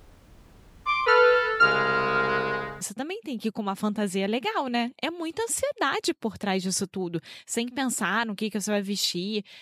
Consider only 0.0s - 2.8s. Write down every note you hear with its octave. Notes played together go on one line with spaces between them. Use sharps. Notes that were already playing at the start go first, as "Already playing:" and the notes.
C6 D6
A4 B4 F6
C2 C#3 G#3 F6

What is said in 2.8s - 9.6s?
você também tem que ir com uma fantasia legal, né? É muita ansiedade por trás disso tudo. Sem pensar no que, que você vai vestir,